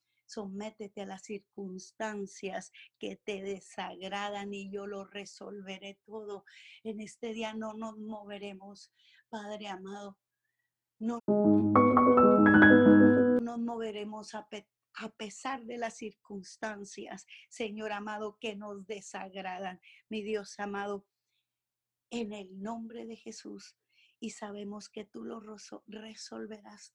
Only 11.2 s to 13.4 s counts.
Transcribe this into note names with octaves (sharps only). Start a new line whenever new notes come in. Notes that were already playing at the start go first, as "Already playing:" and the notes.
G#3
G#2
G#2
B3 C#6
B3
C#6
B3
E6
G#3
G#2
G#6
G#2 F#6
G#6
B3
G#2
B3
B3